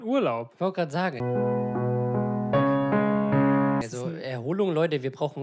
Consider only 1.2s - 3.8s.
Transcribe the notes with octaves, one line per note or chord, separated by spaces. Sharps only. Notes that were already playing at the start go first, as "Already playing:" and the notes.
Already playing: B2 B4
G#3
B2
G#3
C#3 C#5
G#3
C#3